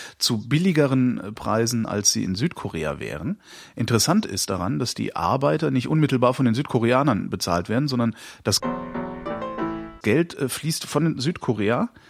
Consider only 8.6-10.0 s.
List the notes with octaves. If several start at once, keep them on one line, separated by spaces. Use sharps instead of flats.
E2 B2 F#3 C5
E2 B2 F#3
A2 E3 D5
C5
A2 E3 E4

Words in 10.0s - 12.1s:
Geld äh, fließt von Südkorea,